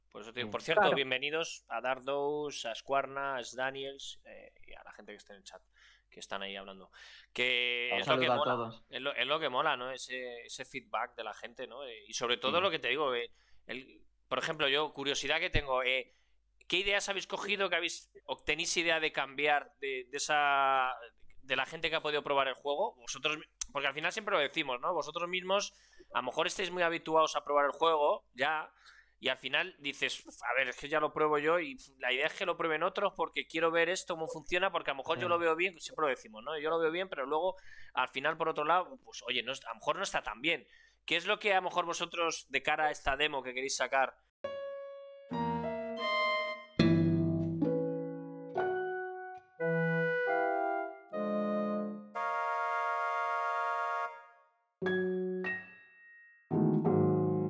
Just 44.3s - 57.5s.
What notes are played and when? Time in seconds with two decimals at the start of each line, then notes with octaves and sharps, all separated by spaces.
44.44 C#5
45.31 E2 A#3 A#5
45.64 E5
45.98 D#5 C6
46.79 G1 E3
47.62 C#4 B4
48.55 F#4 F#5 F#6
49.60 E3 B4
50.27 E4 G4 F5
51.13 D3 F3 G#3 D#5
52.15 A#4 C#5 D#5 F5
54.82 F#3 G#6
55.44 A#6 E7
56.51 B2 D#3 E3 G#3 A3
56.84 G#2 D#3 F#3 G#3 A#3